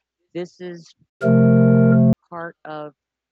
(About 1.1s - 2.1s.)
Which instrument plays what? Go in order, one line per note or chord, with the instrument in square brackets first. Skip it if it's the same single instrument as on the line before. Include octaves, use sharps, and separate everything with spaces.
[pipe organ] C3 F3 A3 A#4